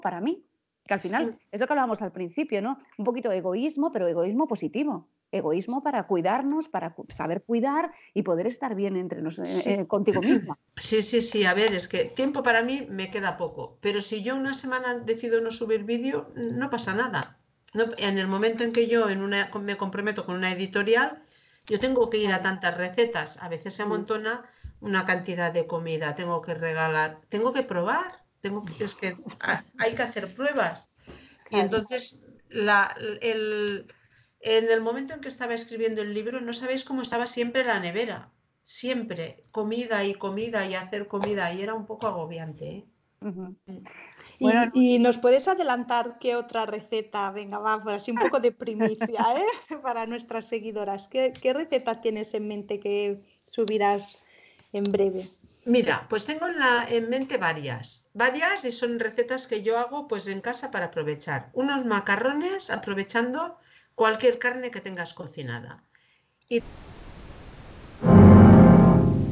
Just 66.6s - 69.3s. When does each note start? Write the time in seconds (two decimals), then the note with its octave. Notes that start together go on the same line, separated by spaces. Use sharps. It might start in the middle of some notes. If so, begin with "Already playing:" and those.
68.03 F#1 G#2 C3 F3 G#3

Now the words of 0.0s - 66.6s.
para mí. Que al final es lo que hablábamos al principio, ¿no? Un poquito de egoísmo, pero egoísmo positivo. Egoísmo para cuidarnos, para saber cuidar y poder estar bien entre nosotros, eh, contigo misma. Sí, sí, sí. A ver, es que tiempo para mí me queda poco. Pero si yo una semana decido no subir vídeo, no pasa nada. en el momento en que yo en una, me comprometo con una editorial, yo tengo que ir a tantas recetas. A veces se amontona una cantidad de comida. Tengo que regalar, tengo que probar tengo es que hay que hacer pruebas. Y entonces, la, el, en el momento en que estaba escribiendo el libro, no sabéis cómo estaba siempre la nevera. Siempre, comida y comida y hacer comida. Y era un poco agobiante. ¿eh? Mm. y, nos puedes adelantar qué otra receta, venga, va, por así un poco de primicia ¿eh? para nuestras seguidoras. ¿Qué, ¿Qué receta tienes en mente que subirás en breve? Mira, pues tengo en, la, en mente varias, varias y son recetas que yo hago pues en casa para aprovechar. Unos macarrones aprovechando cualquier carne que tengas cocinada. Y